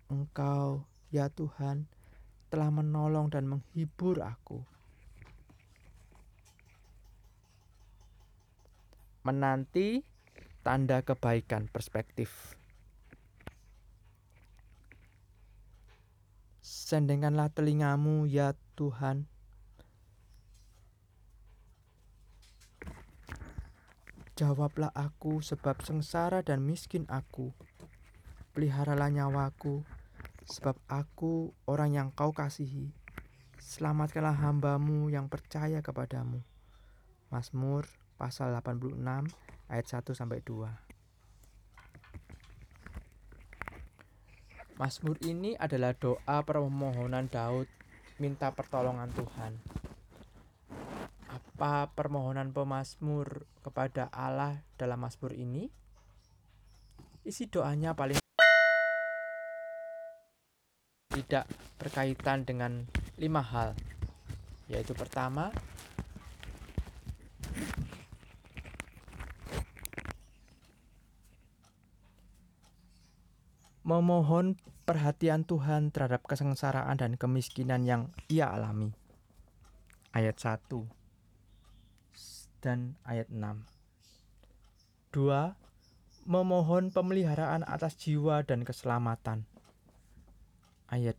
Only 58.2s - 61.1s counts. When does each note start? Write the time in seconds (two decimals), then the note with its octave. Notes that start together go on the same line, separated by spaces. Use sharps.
58.39 E5 F#6 A#6 C7